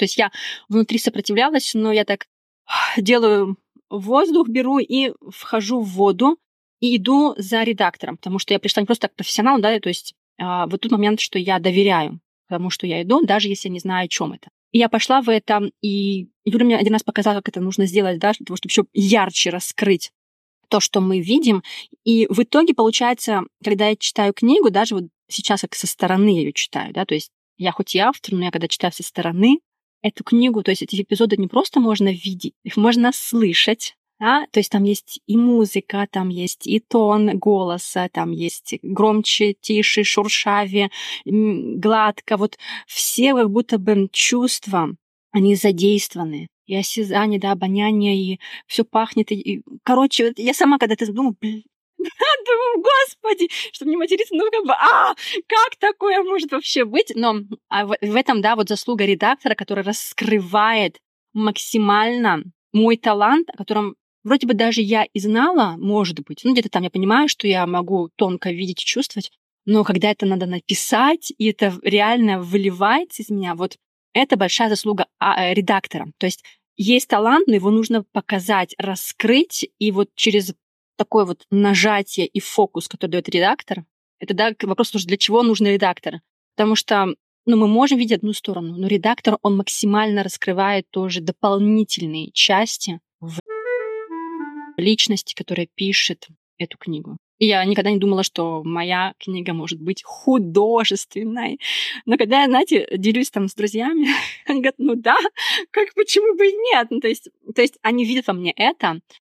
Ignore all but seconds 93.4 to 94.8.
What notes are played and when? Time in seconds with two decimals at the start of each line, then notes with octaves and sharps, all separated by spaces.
93.49 A4
93.64 B4
93.79 A4
94.09 E4
94.30 E4
94.39 D4
94.55 D4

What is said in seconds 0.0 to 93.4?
То есть я внутри сопротивлялась, но я так делаю воздух, беру и вхожу в воду и иду за редактором, потому что я пришла не просто как профессионал, да, то есть а, вот тот момент, что я доверяю тому, что я иду, даже если я не знаю, о чем это. И я пошла в это, и Юля мне один раз показала, как это нужно сделать, да, для того, чтобы еще ярче раскрыть то, что мы видим. И в итоге получается, когда я читаю книгу, даже вот сейчас как со стороны я ее читаю, да, то есть я хоть и автор, но я когда читаю со стороны эту книгу, то есть эти эпизоды не просто можно видеть, их можно слышать, да? То есть там есть и музыка, там есть и тон голоса, там есть громче, тише, шуршавее, гладко. Вот все как будто бы чувства, они задействованы. И осязание, да, обоняние, и все пахнет. И, и, короче, я сама когда ты думаю, блин, Думаю, господи, чтобы не материться, ну как бы, а, как такое может вообще быть? Но а в, в этом, да, вот заслуга редактора, который раскрывает максимально мой талант, о котором вроде бы даже я и знала, может быть, ну где-то там я понимаю, что я могу тонко видеть и чувствовать, но когда это надо написать, и это реально выливается из меня, вот это большая заслуга а, э, редактора. То есть есть талант, но его нужно показать, раскрыть, и вот через такое вот нажатие и фокус, который дает редактор, это да, вопрос, для чего нужен редактор. Потому что ну, мы можем видеть одну сторону, но редактор, он максимально раскрывает тоже дополнительные части в